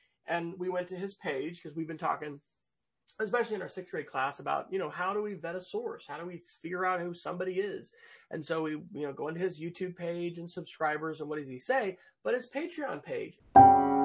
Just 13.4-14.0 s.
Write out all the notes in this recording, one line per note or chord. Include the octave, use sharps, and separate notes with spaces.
C#3 G3 C#4 F#4 G5